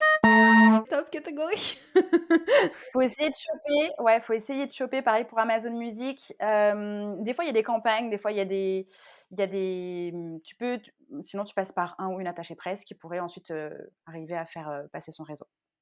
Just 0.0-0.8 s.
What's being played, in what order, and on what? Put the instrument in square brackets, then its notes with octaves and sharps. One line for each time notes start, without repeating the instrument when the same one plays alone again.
[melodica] D#5
[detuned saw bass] A3 [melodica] A#5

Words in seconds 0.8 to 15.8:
top catégories. faut essayer de choper, ouais, faut essayer de choper. Pareil pour Amazon Music. Euh, des fois, il y a des campagnes, des fois, il y a des, il y a des, tu peux, sinon tu passes par un ou une attachée presse qui pourrait ensuite euh, arriver à faire euh, passer son réseau.